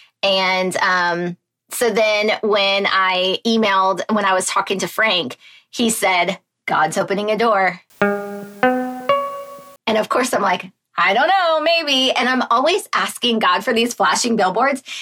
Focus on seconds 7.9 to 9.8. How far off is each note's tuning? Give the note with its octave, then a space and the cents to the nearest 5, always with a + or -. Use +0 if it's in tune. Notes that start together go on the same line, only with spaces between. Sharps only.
G#3 -45
B3 +40
C#5 +20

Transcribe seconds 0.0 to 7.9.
And, um, so then when I emailed, when I was talking to Frank, he said, God's opening a door.